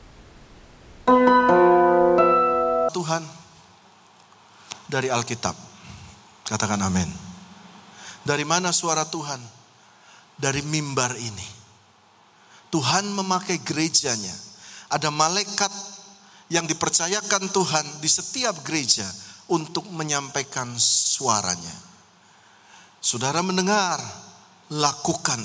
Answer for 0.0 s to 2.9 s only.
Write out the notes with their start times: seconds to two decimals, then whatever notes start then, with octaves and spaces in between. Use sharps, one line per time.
1.07 B3
1.27 B5
1.49 F3
2.18 E5